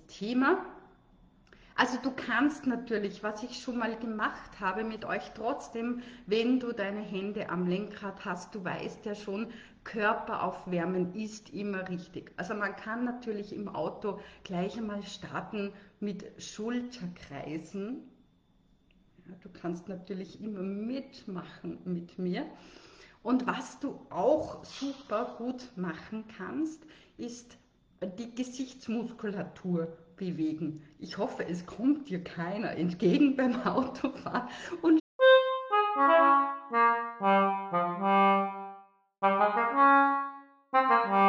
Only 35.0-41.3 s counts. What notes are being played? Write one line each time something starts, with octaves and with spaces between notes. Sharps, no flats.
C5
G#4
C#4
E4
C#4
A#3
G3
F3
G3
G3
G#3
A#3
C#4
C4
A#3
G3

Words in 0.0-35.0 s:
Thema. Also du kannst natürlich, was ich schon mal gemacht habe mit euch trotzdem, wenn du deine Hände am Lenkrad hast, du weißt ja schon, Körper aufwärmen ist immer richtig. Also man kann natürlich im Auto gleich einmal starten mit Schulterkreisen. Ja, du kannst natürlich immer mitmachen mit mir. Und was du auch super gut machen kannst, ist die Gesichtsmuskulatur bewegen. Ich hoffe, es kommt dir keiner entgegen beim Autofahren und